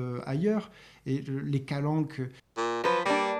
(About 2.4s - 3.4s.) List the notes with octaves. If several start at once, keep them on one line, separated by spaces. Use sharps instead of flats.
A#2
F3 F#3 B4
G3 A#3 D4